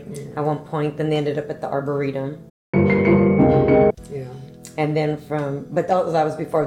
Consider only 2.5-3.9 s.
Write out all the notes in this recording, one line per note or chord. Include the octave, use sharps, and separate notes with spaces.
G1 G2 F3 A#3 C#7
C7
G1 G2 F3 A#3 C#7
C#2 C3 D#3 G#3
C3 D#3 G#3 C#7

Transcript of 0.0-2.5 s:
Yeah. At one point, then they ended up at the Arboretum,